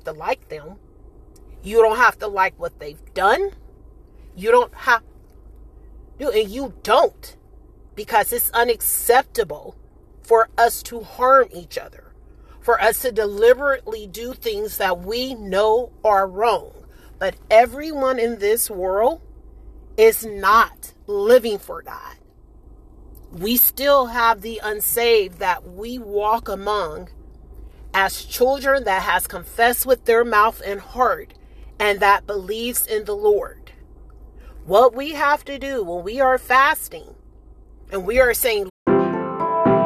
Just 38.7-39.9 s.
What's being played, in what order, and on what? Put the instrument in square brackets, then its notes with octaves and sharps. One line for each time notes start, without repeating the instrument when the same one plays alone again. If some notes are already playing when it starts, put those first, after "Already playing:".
[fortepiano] F2 E3 G3 [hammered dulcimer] C5
[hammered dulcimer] A4
E4
[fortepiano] E3 G3